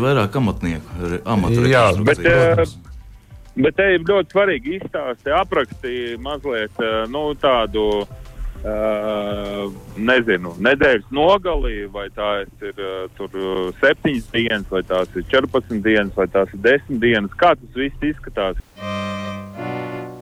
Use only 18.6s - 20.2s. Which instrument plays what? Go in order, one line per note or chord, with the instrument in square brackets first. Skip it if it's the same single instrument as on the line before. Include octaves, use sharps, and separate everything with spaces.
[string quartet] G2 G3 C5 D#5 D6
B2 F#3 D4 F4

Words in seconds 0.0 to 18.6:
vairāk amatnieku, amatu Jā, Bet, uh, bet te ir ļoti svarīgi izstāstīt, aprakstīt mazliet uh, nu, tādu. Uh, nezinu, nedēļas nogalī, vai tās ir uh, tur, uh, septiņas dienas, vai tās ir 14 dienas, vai tās ir 10 dienas. Kā tas viss izskatās?